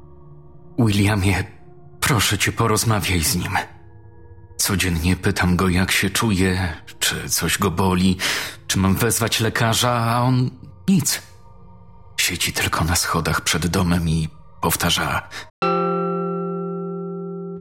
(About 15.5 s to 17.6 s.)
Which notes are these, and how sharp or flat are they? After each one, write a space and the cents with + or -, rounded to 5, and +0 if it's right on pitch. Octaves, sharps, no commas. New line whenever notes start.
F3 +0 G4 +0 E6 +35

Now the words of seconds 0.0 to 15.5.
Williamie, proszę cię, porozmawiaj z nim. Codziennie pytam go, jak się czuje, czy coś go boli, czy mam wezwać lekarza, a on nic. Siedzi tylko na schodach przed domem i powtarza: